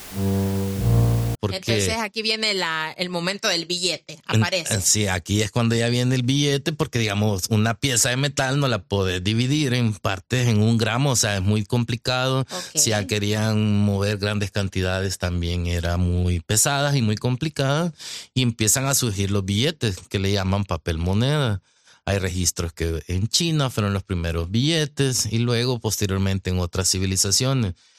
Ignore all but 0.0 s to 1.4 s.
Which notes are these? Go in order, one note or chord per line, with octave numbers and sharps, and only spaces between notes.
G2
A#1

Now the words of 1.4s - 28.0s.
Porque, Entonces aquí viene la, el momento del billete, aparece. Sí, aquí es cuando ya viene el billete, porque digamos, una pieza de metal no la puedes dividir en partes en un gramo, o sea, es muy complicado. Si ya querían mover grandes cantidades, también era muy pesadas y muy complicadas, y empiezan a surgir los billetes que le llaman papel moneda. Hay registros que en China fueron los primeros billetes y luego posteriormente en otras civilizaciones.